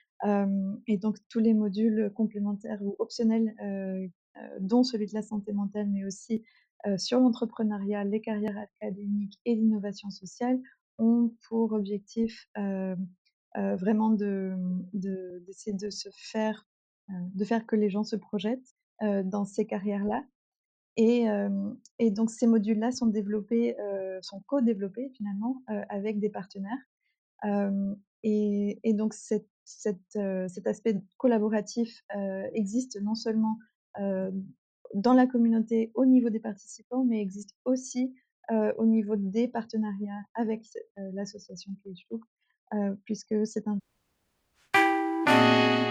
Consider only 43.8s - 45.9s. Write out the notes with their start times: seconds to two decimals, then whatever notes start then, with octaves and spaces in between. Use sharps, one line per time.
44.74 E4 G4
45.27 A#2 B3 C4 D4 F#4 G#4 D#5